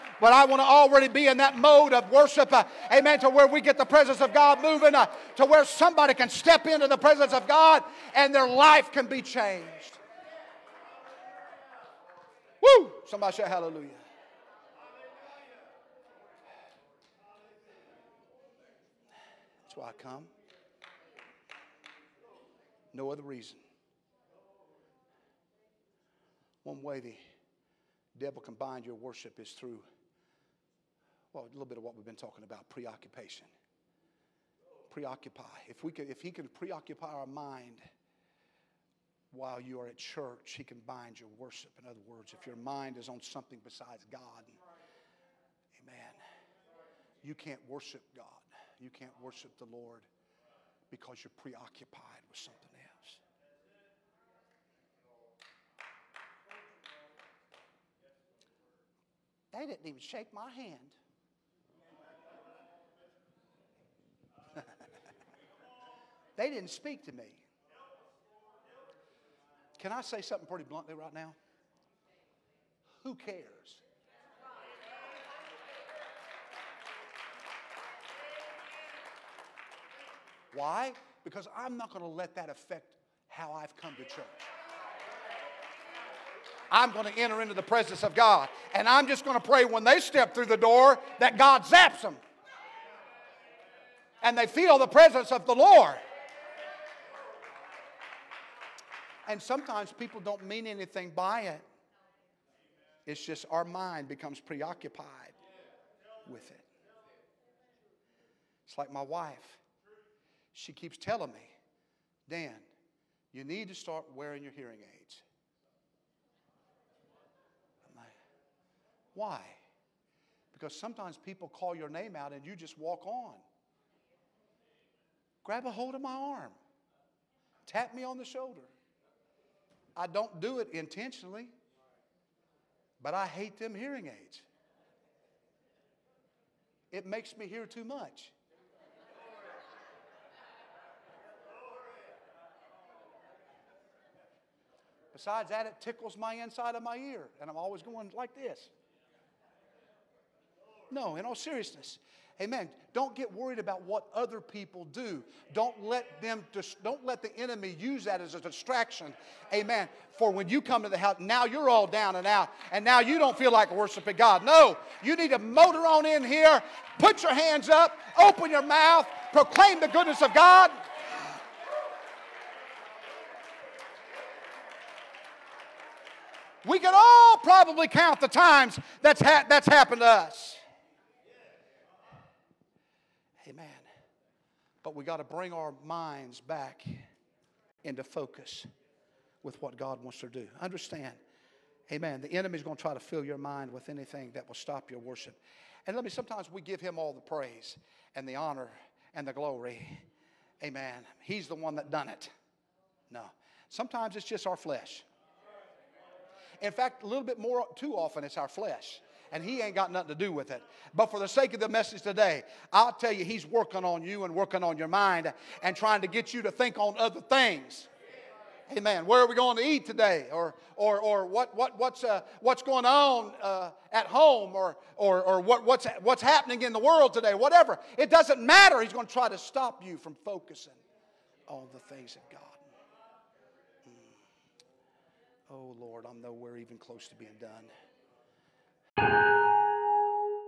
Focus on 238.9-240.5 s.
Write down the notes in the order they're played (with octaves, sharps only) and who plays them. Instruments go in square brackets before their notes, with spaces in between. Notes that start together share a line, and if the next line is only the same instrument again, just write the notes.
[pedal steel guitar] G#4 G#5 A#5 F#6 G6